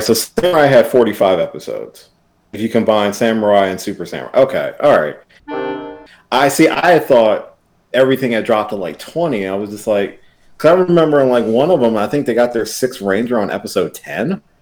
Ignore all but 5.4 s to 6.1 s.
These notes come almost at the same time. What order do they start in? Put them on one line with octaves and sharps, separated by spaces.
D4 D#3 C3